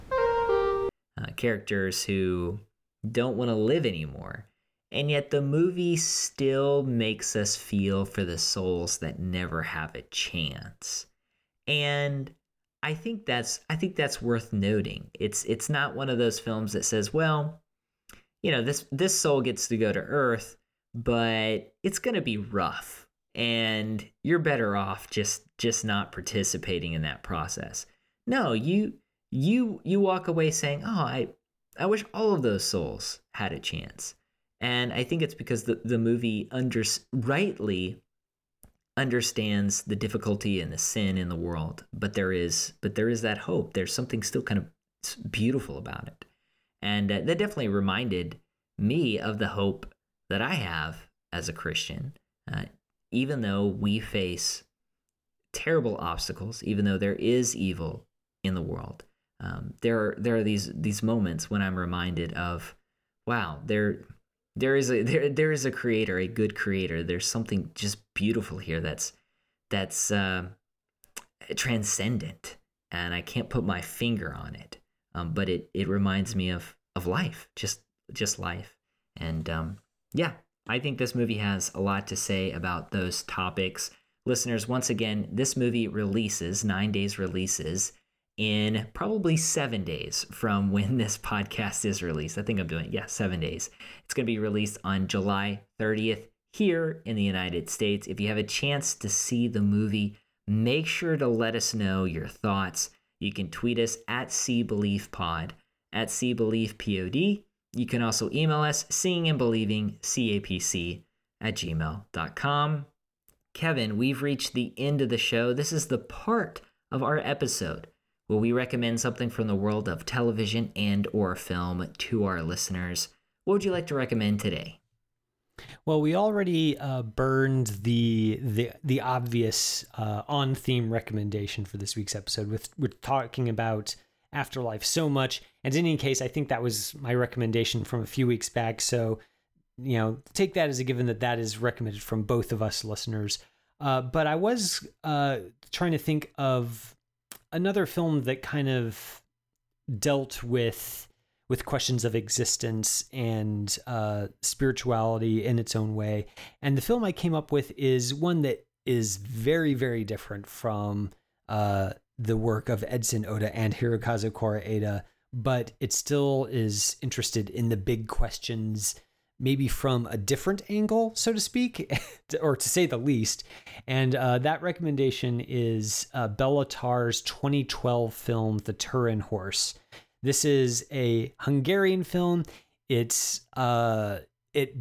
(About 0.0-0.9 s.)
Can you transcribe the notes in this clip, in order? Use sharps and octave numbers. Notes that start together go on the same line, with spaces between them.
C5
A#4
G4